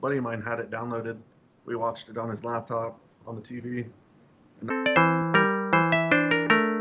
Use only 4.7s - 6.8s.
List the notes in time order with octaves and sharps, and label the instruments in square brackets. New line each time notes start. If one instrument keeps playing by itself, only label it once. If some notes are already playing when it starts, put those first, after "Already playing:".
Already playing: [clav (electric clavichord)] C4 A4
D5
E3 C5
G3 A#4
E3 C5
E5
D4 C5
A#4
A3 A#4